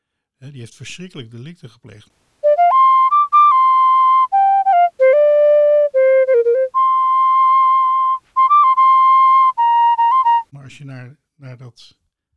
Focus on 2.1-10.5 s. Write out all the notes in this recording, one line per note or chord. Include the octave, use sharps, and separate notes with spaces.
D5
F5
C6
D6
D6
C6
G5
G5
F5
C5
D5
C5
C5
A#4
A#4
C5
C6
C6
D6
C6
C6
A#5
A#5
C6
A#5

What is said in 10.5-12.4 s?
Maar als je naar, naar, dat,